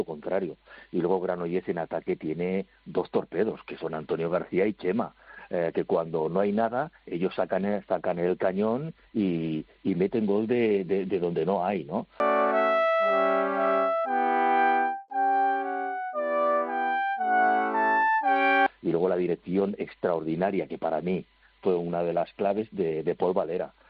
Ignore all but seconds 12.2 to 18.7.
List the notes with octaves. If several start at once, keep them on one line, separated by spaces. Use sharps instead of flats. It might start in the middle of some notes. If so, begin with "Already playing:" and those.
Already playing: A3 C#4 F#4 D5
E5
G3 C#4 G4
E5
B3 E4 G4 G5
C#4 G4 G5
F#5
B3 E4 G4 D5
G5
A3 C#4 E4 G4 F#5
A5
C#4 G4 G5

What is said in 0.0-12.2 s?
contrario. Y luego Granollers en ataque tiene dos torpedos, que son Antonio García y Chema. Eh, que cuando no hay nada, ellos sacan, sacan el cañón y, y meten gol de, de, de, donde no hay, ¿no?